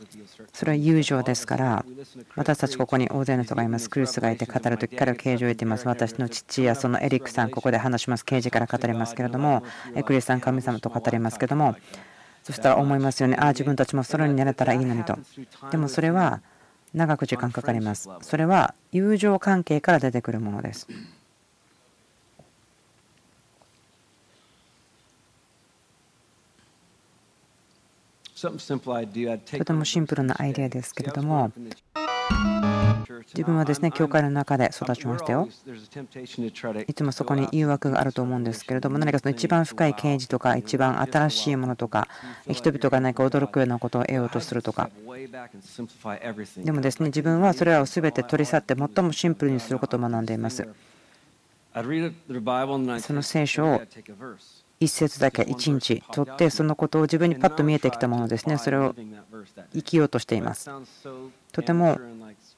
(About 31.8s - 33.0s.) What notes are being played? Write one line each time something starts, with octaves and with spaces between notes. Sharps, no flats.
D#4 A#5 E6
B4 F#5 D6
G#3 D#4 C#6 F6
E4
G#2 D4
A2